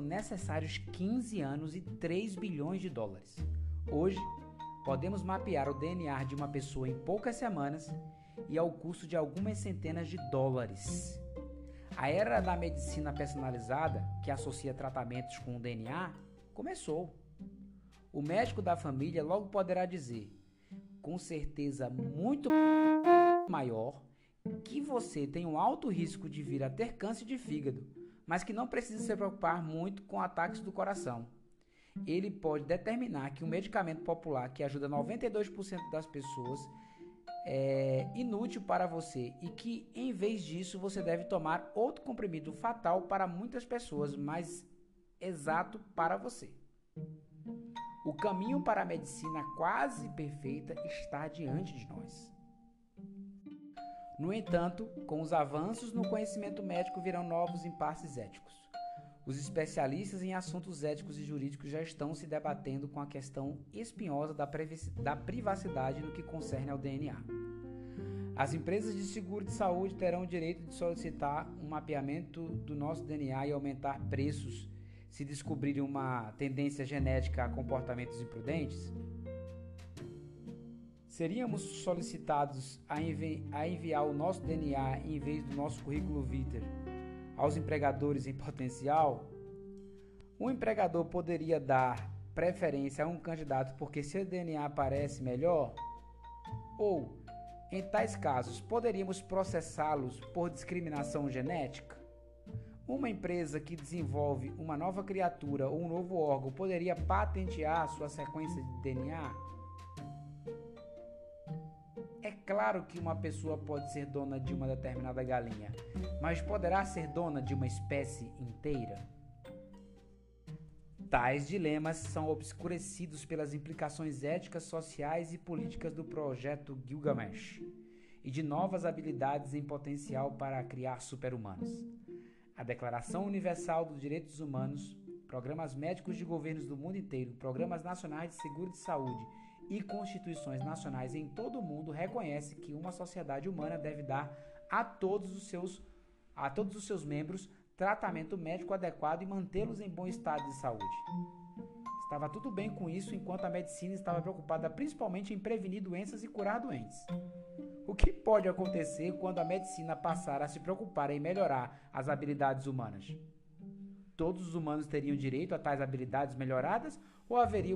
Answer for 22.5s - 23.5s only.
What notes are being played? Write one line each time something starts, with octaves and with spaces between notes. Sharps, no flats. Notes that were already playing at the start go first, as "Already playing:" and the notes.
Already playing: D#4
F4